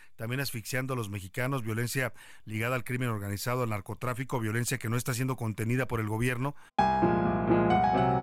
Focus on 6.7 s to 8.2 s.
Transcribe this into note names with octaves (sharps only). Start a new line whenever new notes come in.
C2 G#5
A#2 F3 G#3
C2
A#2 F3 G#3
C2 F#5
G#5
C3 F#3 F#5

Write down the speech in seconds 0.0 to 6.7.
también asfixiando a los mexicanos, violencia ligada al crimen organizado, al narcotráfico, violencia que no está siendo contenida por el gobierno,